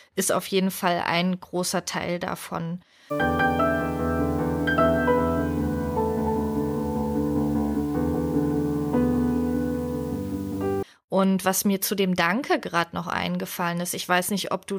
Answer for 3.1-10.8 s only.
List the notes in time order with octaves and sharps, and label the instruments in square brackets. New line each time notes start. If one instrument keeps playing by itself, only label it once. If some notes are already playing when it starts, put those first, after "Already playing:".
Already playing: [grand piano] D3 D5 D6
E2 G5 G6
E2 G5 G6
D3 E5 E6
E2
E2
D3
E2
D3
G6
E2 E5 E6
E2
B4 B5
E2
D3
D2
D3
D2 A4 A5
D2
A4 A5
D2
D3
D2
D2
D3
D2
D2
D3
E2
E2
D3
D3
D3
E2 B3 B4
E2
D3
D3
D3
D3
G2
G2
G2
G4